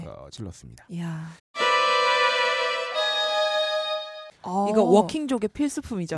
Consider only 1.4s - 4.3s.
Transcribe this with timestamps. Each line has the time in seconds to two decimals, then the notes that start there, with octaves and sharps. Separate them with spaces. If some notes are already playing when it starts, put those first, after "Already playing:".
1.56 B4 C5 D5 E5
2.95 D#5 G#5